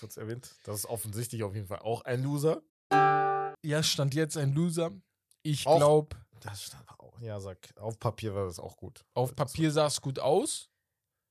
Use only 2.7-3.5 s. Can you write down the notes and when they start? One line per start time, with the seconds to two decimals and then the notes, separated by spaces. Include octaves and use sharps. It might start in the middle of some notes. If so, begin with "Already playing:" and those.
2.91 D3 G4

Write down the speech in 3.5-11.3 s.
Ja, stand jetzt ein Loser. Ich glaube, Das stand auch. Ja, sag, auf Papier war das auch gut. auf Papier sah es gut aus.